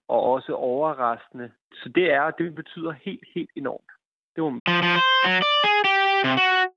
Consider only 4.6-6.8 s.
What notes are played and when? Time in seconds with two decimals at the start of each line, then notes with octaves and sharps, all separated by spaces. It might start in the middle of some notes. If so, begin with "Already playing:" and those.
4.67 F3
4.82 F3
4.96 C5
5.24 F#3
5.42 D5
5.64 G#4
5.84 G4
6.24 C3
6.37 F#4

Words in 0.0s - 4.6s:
og også overraskende. Så det er, det betyder helt, helt enormt. Det må man